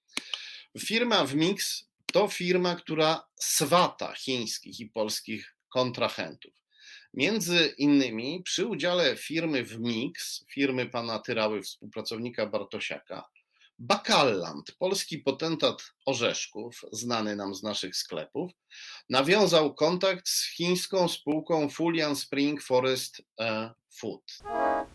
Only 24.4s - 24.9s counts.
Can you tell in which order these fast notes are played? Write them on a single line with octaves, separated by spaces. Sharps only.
G#4 A#3 E4 C#4 D#4